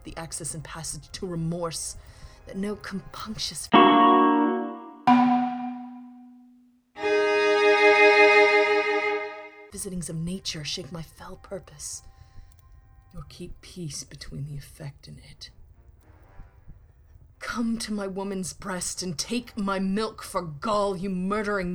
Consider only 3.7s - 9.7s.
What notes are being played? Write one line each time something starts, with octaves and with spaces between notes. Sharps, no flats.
A#3 D4 E4 F#4 C#6
B3 F#5 B5
D#4 G#4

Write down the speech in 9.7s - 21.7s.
visitings of nature shake my fell purpose nor keep peace between the effect and it. Come to my woman's breast and take my milk for gall, you murdering